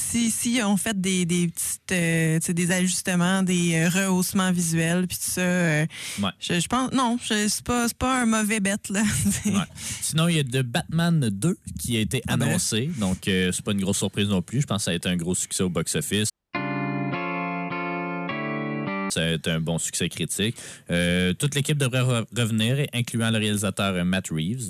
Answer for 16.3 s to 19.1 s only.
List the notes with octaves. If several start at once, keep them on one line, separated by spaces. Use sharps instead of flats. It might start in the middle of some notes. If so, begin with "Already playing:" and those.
C#3 G3 D4 F4
F3 C#4 F4 A4 C#5
F3 C#4 F4 A4
D3 A3 E4 G4 C#5
G3 D4 G4